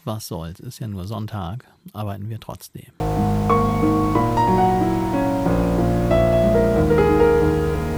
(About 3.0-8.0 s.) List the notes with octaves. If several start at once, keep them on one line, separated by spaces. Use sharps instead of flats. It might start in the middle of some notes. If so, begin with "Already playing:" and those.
Already playing: G#1
G#2
A#3 C#6
D#3
A#2 B5
A#5
F#3
F#5
E4
C#4
A#1
A#2
A#1 E5
E5
G#3
A#4
D#2
A#4
G#4
D#3
A#4
D#2
A#3